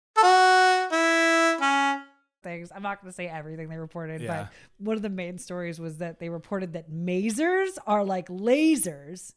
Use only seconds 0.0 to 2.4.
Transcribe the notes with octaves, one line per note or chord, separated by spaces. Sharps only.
A4
F#4
E4
C#4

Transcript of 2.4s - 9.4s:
things. I'm not going to say everything they reported, Yeah. but one of the main stories was that they reported that masers are like lasers.